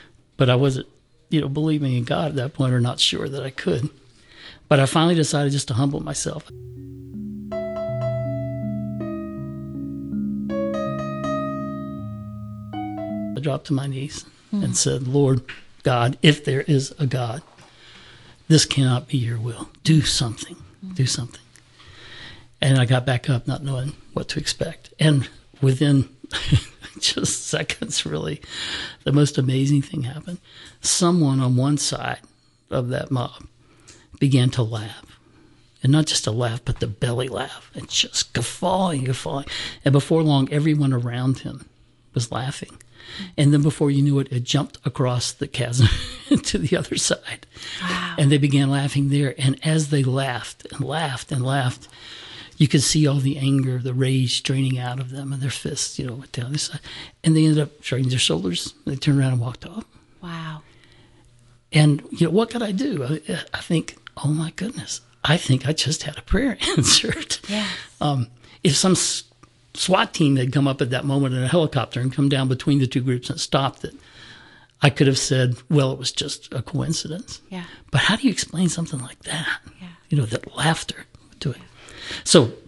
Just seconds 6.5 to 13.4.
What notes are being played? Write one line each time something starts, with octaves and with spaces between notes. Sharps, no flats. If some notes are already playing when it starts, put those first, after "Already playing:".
Already playing: B2 F#4
C#4
G#3
F#4 E5
E5
B2
E5
C#4
G#3
E4 D#5
C#3
C#4
G#3
E4 C#5
D#5
C#3
D#5
C#4 D#5
G#3
A2
A2
D#4 F#5
E5
G#3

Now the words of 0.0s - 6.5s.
But I wasn't, you know, believing in God at that point or not sure that I could. But I finally decided just to humble myself.